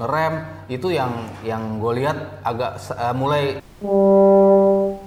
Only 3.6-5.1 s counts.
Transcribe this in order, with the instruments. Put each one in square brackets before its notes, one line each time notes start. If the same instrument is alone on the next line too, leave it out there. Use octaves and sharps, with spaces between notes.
[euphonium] G3